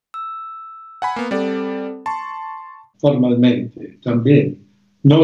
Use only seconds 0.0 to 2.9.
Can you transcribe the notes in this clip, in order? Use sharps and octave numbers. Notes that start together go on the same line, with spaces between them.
E6
F#5 G#5 B5
A#3 B3
G3 C4 A4 D5
A5 C6 C#6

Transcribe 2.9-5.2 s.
formalmente también, no